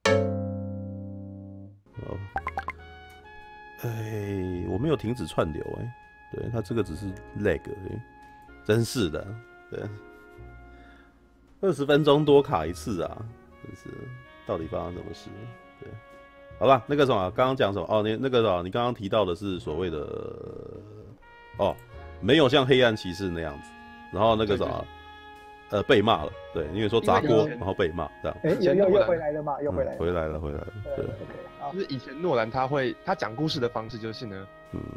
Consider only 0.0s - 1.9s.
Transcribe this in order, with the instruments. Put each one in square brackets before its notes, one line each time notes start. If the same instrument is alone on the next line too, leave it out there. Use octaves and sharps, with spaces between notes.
[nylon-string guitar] G2 C4 [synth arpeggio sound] A4 C#5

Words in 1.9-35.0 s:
哦，哎，我没有停止串流哎，对他这个只是 lag，真是的，对，二十分钟多卡一次啊，真是，到底发生什么事？对。好吧，那个什么，刚刚讲什么？哦，你那个什么，你刚刚提到的是所谓的，哦，没有像黑暗骑士那样子，然后那个什么，呃，被骂了，对，因为说砸锅，然后被骂，这样。哎，又又又回来了嘛，又回来了，回来了，回来了。对，OK，就是以前诺兰他会他讲故事的方式就是呢，嗯，